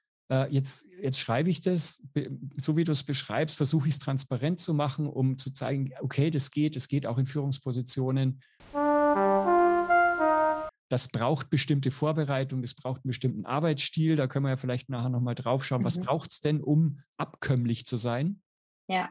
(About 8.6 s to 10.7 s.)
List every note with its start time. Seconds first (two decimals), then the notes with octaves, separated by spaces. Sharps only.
8.75 D4
9.15 G3
9.46 F4
9.89 F5
10.20 D#4